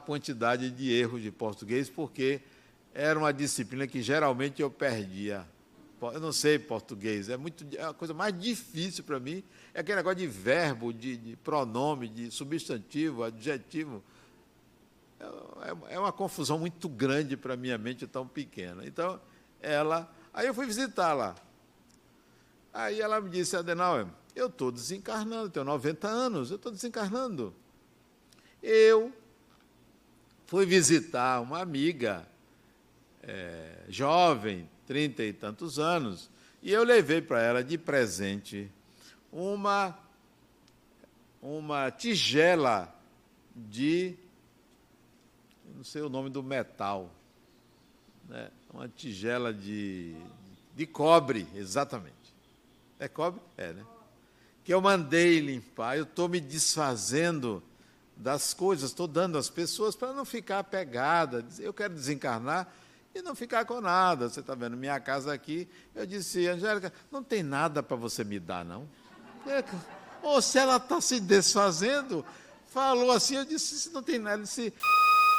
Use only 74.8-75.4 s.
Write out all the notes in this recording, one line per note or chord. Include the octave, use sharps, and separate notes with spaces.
D#6